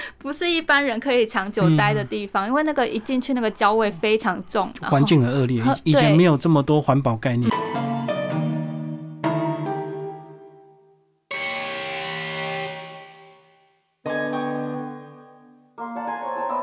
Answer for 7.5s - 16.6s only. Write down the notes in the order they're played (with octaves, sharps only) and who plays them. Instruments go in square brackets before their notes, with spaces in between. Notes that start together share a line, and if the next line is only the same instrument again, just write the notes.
[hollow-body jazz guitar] E2 G#2 B2 A4 B5
C#3 A#3 F5
B1 D5 D#5
D#3 A#3
D2 D#3 A3 E4 A#5
G4
[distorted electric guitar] G4 C#5
[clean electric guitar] D3 [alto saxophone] B3 [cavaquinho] D#5 G#5
[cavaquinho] G5 C#6 D#6
[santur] A#3 C6
D5 F#5 A5
G#5 A#5 C6
C4 C#5
G5 A5 A#5
B3 D5 E5 G5